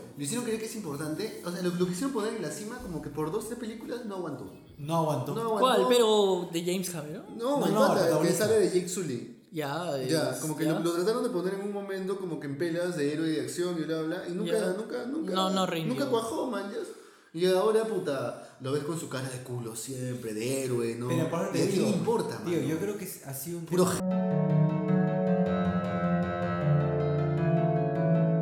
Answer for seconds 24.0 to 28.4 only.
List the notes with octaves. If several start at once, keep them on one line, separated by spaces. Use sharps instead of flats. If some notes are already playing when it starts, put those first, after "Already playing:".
Already playing: F#3
A3
D#3
D#3
A3
F#3
A3
F3
F2
F2
F2
F3
F2
F2
D3
A3
F4
F4
E3
A3
C#4
E3
A3